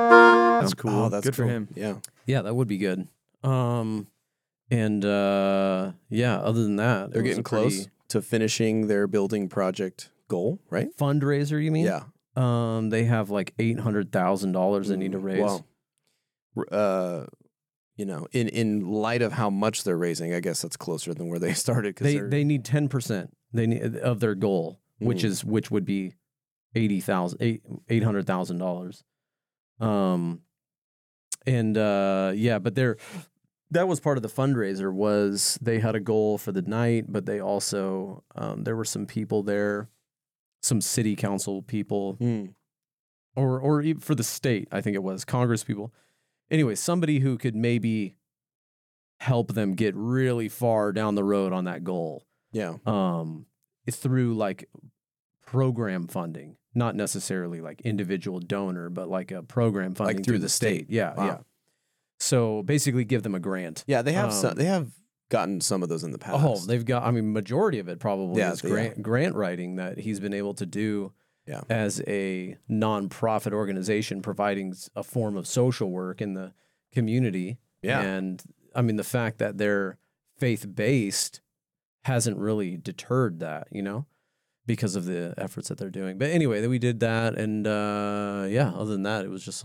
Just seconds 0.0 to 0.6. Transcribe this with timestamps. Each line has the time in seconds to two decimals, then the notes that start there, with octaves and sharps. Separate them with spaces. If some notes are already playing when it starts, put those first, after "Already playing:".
Already playing: A#3
0.10 F4 A#4
0.32 A#3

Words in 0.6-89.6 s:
That's cool. Oh, that's Good for him. Yeah. Yeah, that would be good. Um, and uh, yeah, other than that, They're getting a pretty close to finishing their building project goal, right? Fundraiser, you mean? Yeah. Um, they have like eight hundred thousand dollars they need to raise. Well, r- uh, you know, in in light of how much they're raising, I guess that's closer than where they started they they need ten percent they need of their goal, which Mm. is which would be eighty thousand eight eight hundred thousand dollars. Um, and uh, yeah, but they're that was part of the fundraiser was they had a goal for the night, but they also um, there were some people there, some city council people Mm. or or even for the state, I think it was Congress people. Anyway, somebody who could maybe help them get really far down the road on that goal yeah, um, through like program funding, not necessarily like individual donor, but like a program funding through through the the state. Yeah, Wow. yeah. So basically, give them a grant. yeah. They have Um, some. They have gotten some of those in the past. Oh, they've got. I mean, majority of it probably Yeah, is grant grant writing that he's been able to do Yeah. as a nonprofit organization providing a form of social work in the community. Yeah. and I mean the fact that they're faith based hasn't really deterred that, you know, because of the efforts that they're doing. But anyway, that we did that, and uh, yeah, other than that, it was just